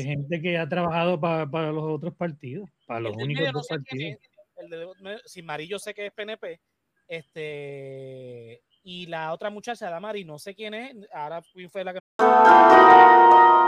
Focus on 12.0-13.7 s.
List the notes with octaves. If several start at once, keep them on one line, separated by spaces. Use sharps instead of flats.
A3 B3 A4
E3 F4 F5 G5
F#4 A#4 D#5 F#5
F4
D#5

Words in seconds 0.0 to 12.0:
gente que ha trabajado pa- para los otros partidos, para los el únicos no dos partidos. es, el de sin Marillo sé que es PNP, este y la otra muchacha, Damari, no sé quién es, ahora Quinn fue la que